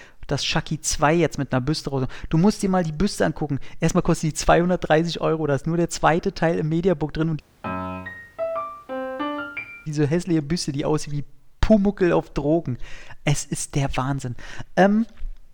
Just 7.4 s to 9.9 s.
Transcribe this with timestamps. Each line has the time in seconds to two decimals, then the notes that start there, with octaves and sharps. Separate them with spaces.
7.64 F#2
8.06 A#6
8.39 E5
8.56 D6
8.89 C4
9.19 D4
9.38 F6
9.57 D7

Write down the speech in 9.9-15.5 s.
diese hässliche Büste, die aussieht wie Pumuckel auf Drogen. Es ist der Wahnsinn. Ähm,